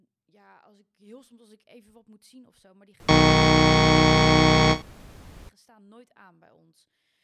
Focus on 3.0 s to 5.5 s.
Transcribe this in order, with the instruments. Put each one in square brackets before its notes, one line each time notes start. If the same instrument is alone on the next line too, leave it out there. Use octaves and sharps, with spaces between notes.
[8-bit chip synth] B1 D#3 C#6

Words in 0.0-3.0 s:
ja, als ik heel soms als ik even wat moet zien of zo, maar die